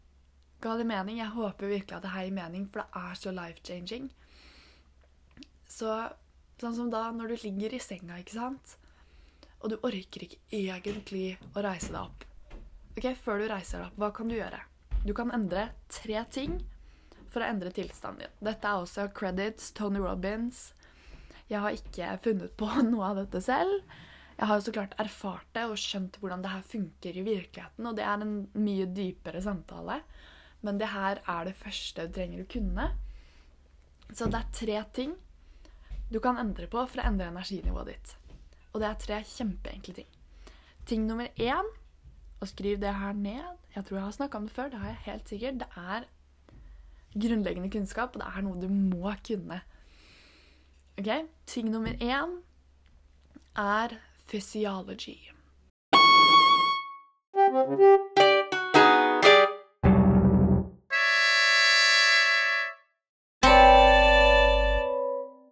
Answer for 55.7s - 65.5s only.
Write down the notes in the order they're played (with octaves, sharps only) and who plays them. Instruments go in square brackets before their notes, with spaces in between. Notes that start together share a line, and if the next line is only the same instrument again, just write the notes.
[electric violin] C#6
[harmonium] G4
C4
C#3
G4
[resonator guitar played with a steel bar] G4 D5
F#4
B3 D#4 F#4 G#4
G3 G4 G#4 D5
[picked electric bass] E1 C2 F#3 G3
[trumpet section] C#5 D5 E5
[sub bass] G1 [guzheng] C4 [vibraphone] B4 C#5 B5 [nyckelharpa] D5 A5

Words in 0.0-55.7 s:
Ga det mening? Jeg håper virkelig at det her gir mening, for det er så life-changing. Så sånn som da når du ligger i senga, ikke sant, og du orker ikke egentlig å reise deg opp. Ok, Før du reiser deg opp, hva kan du gjøre? Du kan endre tre ting for å endre tilstanden din. Dette er også credits Tony Robins. Jeg har ikke funnet på noe av dette selv. Jeg har jo så klart erfart det og skjønt hvordan det her funker i virkeligheten, og det er en mye dypere samtale. Men det her er det første du trenger å kunne. Så det er tre ting du kan endre på for å endre energinivået ditt. Og det er tre kjempeenkle ting. Ting nummer én, og skriv det her ned Jeg tror jeg har snakka om det før, det har jeg helt sikkert. Det er grunnleggende kunnskap, og det er noe du må kunne. Ok? Ting nummer én er physiology.